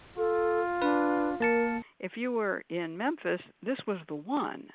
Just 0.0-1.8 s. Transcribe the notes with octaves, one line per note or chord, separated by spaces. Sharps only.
F4 A4
D4 B4
A#3 A#4 A5 C#7